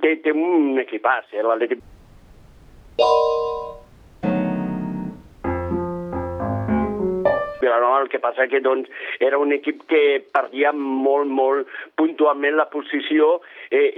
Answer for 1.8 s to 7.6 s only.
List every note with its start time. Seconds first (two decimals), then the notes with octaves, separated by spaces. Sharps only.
2.99 A#4 D5 D#5 F#5 B5 C6
4.23 D3 D#3 F#3 A3 B3 D#4
5.44 F2
5.71 F3
6.13 F2
6.39 G#1
6.68 D2
6.82 G#3
6.99 F#3
7.25 D5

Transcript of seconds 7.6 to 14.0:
Vilanova, el que passa que doncs, era un equip que perdia molt, molt puntualment la posició eh,